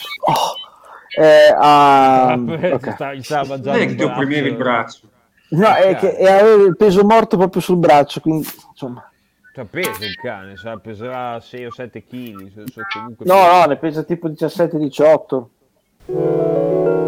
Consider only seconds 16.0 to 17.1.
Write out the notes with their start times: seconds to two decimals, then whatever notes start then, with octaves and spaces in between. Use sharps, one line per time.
16.09 D3 E3 F#4
16.25 A#4
16.40 E5
16.56 C#5
16.71 F#4
16.86 A#4